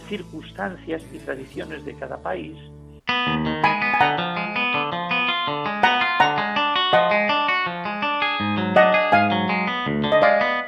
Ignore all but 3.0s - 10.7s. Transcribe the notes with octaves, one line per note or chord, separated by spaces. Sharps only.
B3
D#2
D#3
G#3 G#5 B5
B3
G#5
D3 F#5 A#5
F3
G#3
B3
D3
F3
B3
F4
D3
G#3
B3 F#5 A#5
F4
D3 F#5 A#5
G#3
D4
F#4
F3 D#5 F#5
G#3
D4
F#4
F3
G#3
D4
G#4
G#2
F#3
D4 D#5 F#5
G#4
G#2 F5 G#5
F#3
G#3
B3
D2
D3
D#5
G#3 D5 F5
B3